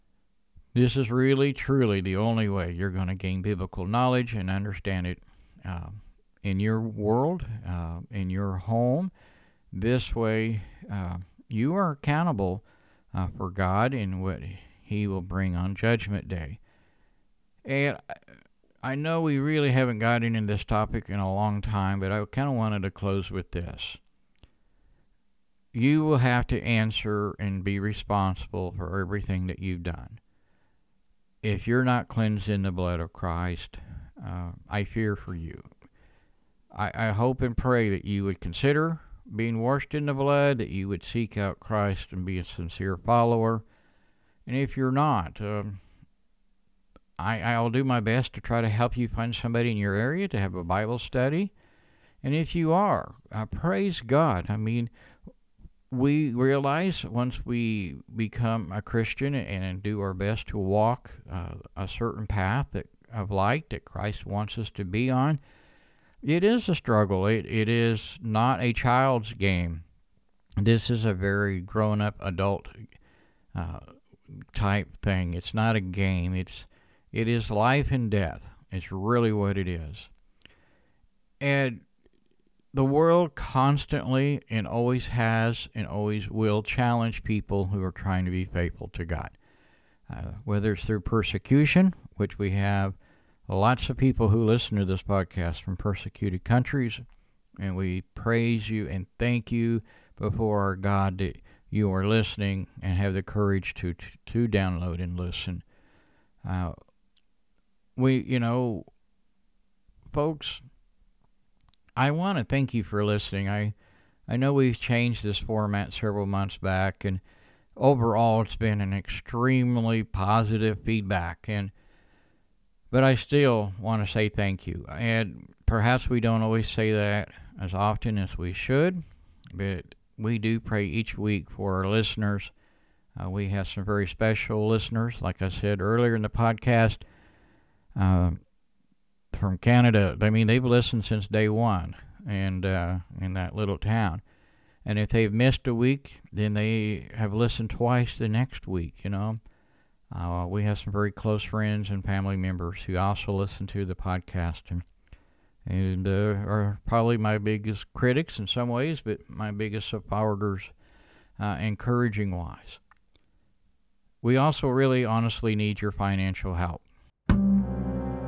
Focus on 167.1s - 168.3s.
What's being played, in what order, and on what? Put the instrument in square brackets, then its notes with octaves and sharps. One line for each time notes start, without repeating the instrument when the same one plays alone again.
[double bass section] C2 B2 F#3 C4 [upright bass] G3